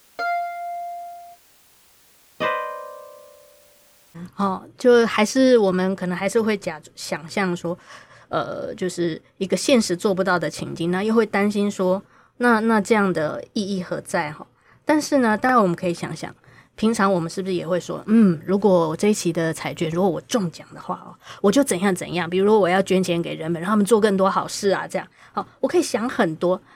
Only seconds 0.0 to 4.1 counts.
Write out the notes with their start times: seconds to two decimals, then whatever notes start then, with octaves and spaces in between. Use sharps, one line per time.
0.19 F5
2.40 B4 C5 D5 D#5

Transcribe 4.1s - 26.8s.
哦，就还是我们可能还是会假想象说，呃，就是一个现实做不到的情境，那又会担心说，那那这样的意义何在？哈，但是呢，当然我们可以想想。平常我们是不是也会说，嗯，如果我这一期的彩券，如果我中奖的话哦，我就怎样怎样，比如说我要捐钱给人们，让他们做更多好事啊，这样，好，我可以想很多，